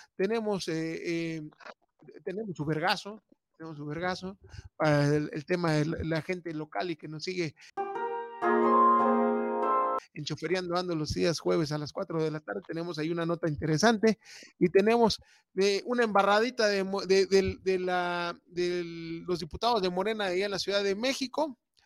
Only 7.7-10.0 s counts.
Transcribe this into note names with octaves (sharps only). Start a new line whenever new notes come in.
G4
A#4
A#3 F4 G#4 D#5
C5 C#5 G#5 C6
A#3 C4 G#4 C5
D4 C5 E5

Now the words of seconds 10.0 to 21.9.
enchoferiando ando los días jueves a las 4 de la tarde. Tenemos ahí una nota interesante y tenemos eh, una embarradita de, de, de, de la, los diputados de Morena allá en la Ciudad de México.